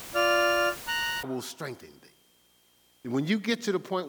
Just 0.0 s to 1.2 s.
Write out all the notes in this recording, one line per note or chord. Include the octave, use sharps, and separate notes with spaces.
F4 D5 F6
A#5 F#6